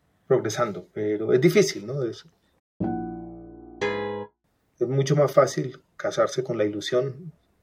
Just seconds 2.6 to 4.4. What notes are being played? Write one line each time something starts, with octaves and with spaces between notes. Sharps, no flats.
A#1 E4 F#5
G#2 G#4 B4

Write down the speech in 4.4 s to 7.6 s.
es mucho más fácil casarse con la ilusión